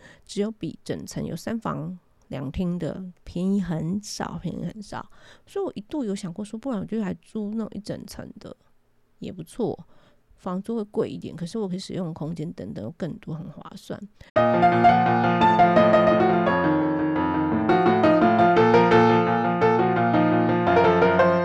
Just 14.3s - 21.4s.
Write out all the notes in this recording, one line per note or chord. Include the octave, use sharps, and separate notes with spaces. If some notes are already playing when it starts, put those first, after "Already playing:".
A#2 D#5
F3
F5
A#2
F5
F3 F#5
A#2
F3
A2 A5
F3 F5
A2 D#5
F3 D#5
D#5
A2
F#4
F3 F4
F2 C#5
D#3
F2
D#3
F2
D#3
A2
F3 F#4
A2 F#4
F3 D#4
A2 F4
F3 F4
A#2 A4
F3 A#4
A#2 A4
F3
A#2
F3
A#2 A4
F3 F#4
A#2 F4
F3 D#4
A#2
F3
F#2 F4
A#4
F3 A4
F#2 A#4
F3 C5